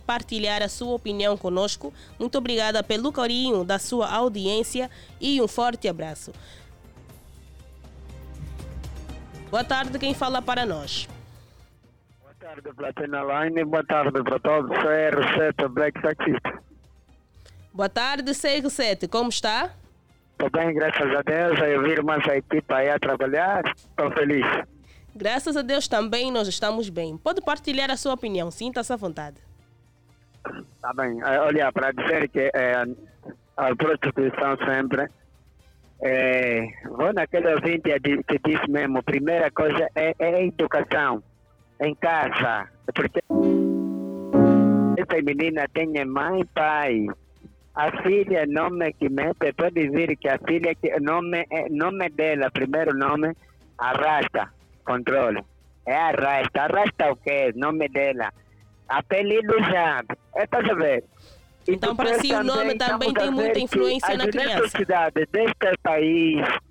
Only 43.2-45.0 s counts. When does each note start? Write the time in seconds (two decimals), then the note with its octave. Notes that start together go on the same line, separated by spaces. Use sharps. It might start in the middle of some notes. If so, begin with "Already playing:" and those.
43.30 G3 C#4 E4
44.33 A#2 G#3 C#4